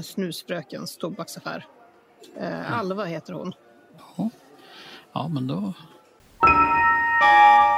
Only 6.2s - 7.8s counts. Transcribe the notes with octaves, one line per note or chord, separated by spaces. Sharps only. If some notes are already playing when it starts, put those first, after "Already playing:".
A#5 E6 D#7
D5 G#5 D6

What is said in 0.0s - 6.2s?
snusfrökens tobaksaffär. Eh, Alva heter hon. Ja, ja men då,